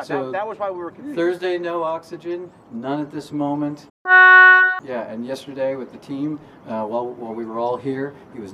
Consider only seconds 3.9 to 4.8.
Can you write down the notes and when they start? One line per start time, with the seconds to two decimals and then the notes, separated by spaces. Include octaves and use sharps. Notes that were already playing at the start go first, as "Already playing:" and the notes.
4.08 F#4